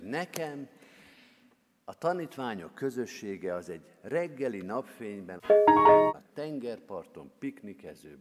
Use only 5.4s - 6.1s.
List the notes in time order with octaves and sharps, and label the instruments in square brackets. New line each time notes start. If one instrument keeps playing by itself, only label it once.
[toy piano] G#4 D#5
[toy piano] D#4 [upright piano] A#5
[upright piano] C#6
[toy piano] G#4 D#5 [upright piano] A#5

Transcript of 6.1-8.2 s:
a tengerparton piknikező